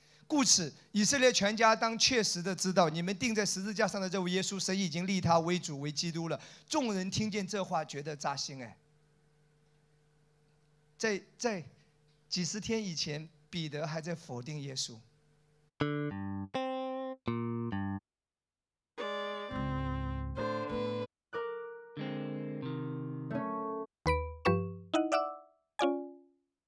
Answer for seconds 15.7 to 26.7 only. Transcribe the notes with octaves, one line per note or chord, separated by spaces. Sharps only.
D3
G2
C4
A#2
G2
G#3 D5
C#2 G#2 C4
A2 D3 C5
A2 B3 B4
A#4 D6 F#6
D3 G#3 C4
C3 D#3
A3 C#4
D#2 B4 B5 D7
G2 F3 G4 B4 C#6 E7
D#4 E4 D#5 F#5
D5 E5 F#5 D6 E6
C#4 F4 D5 G#5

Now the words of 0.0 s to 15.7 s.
故此，以色列全家当确实的知道，你们钉在十字架上的这位耶稣，神已经立他为主为基督了。众人听见这话，觉得扎心。哎，在在几十天以前，彼得还在否定耶稣。